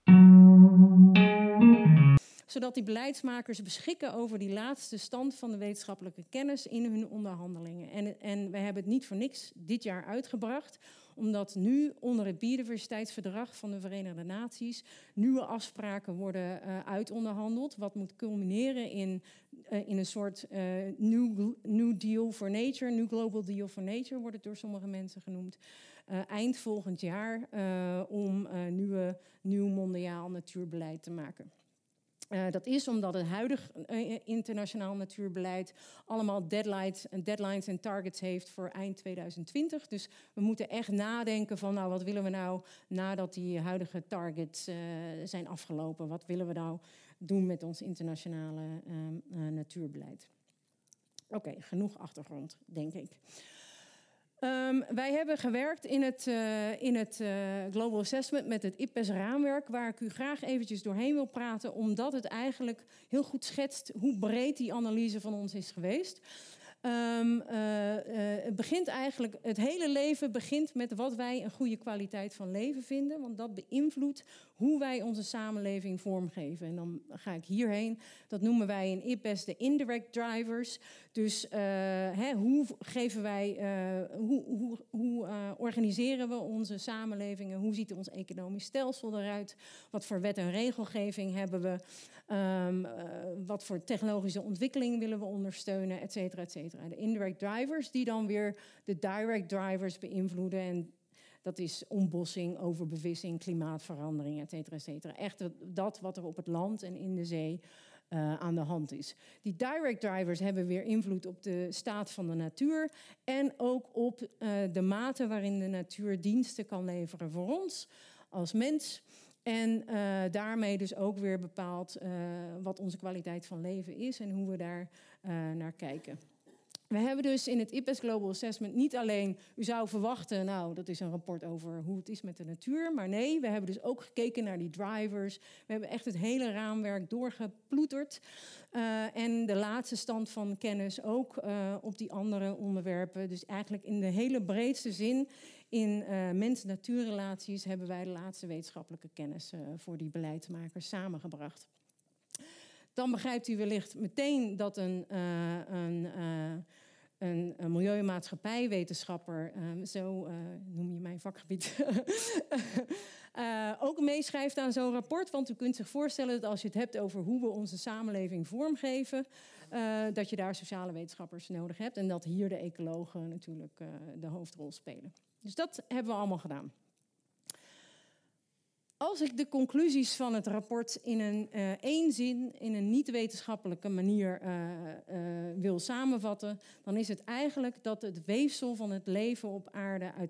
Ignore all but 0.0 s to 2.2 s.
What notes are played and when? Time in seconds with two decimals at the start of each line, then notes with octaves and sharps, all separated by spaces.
0.08 F#3
1.15 G#3
1.61 A#3
1.73 G#3
1.85 D#3
1.96 C#3